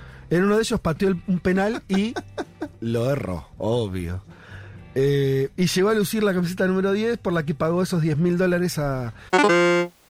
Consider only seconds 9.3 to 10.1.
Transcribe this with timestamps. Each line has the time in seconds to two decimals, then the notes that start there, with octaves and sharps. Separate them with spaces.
9.33 F#3
9.38 D4
9.43 G#3
9.49 F3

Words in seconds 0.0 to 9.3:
En uno de ellos pateó el- un penal y lo erró, obvio. Eh, y llegó a lucir la camiseta número 10 por la que pagó esos 10 mil dólares a